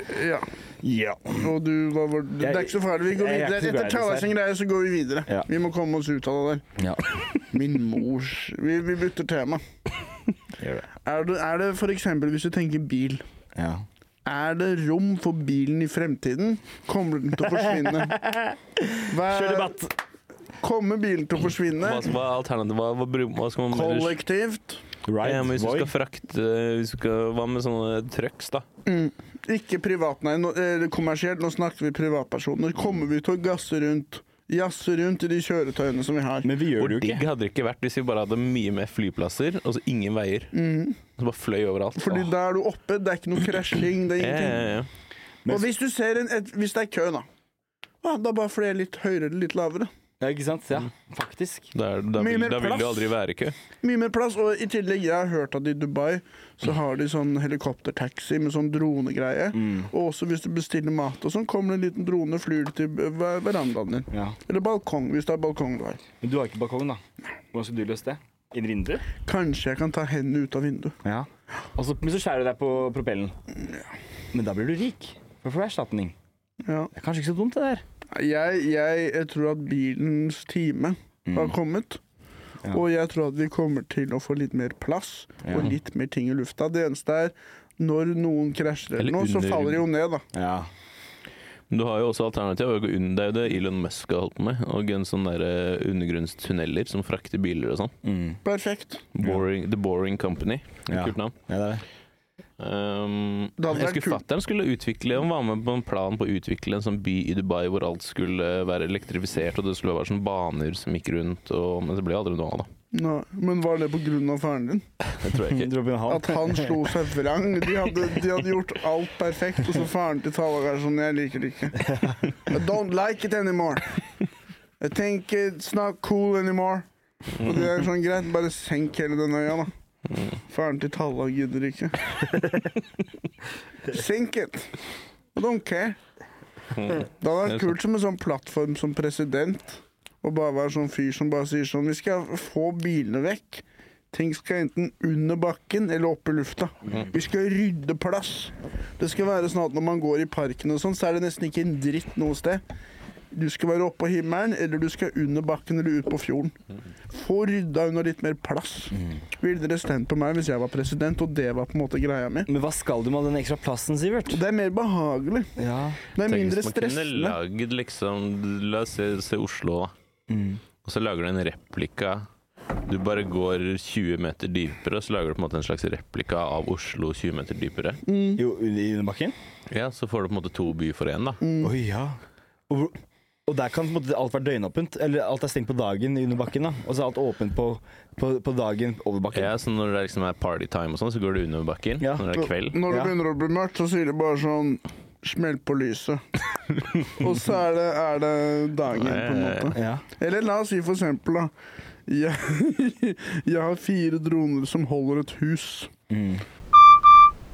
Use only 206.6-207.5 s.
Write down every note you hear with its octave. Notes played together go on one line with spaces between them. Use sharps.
D6
D6